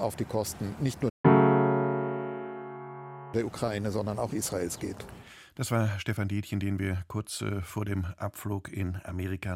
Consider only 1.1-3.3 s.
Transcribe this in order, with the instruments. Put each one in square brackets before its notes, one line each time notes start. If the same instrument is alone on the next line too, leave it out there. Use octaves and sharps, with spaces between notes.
[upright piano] C#3 F#3 A3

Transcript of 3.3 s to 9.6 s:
der Ukraine, sondern auch Israels geht. Das war Stefan Dietchen, den wir kurz äh, vor dem Abflug in Amerika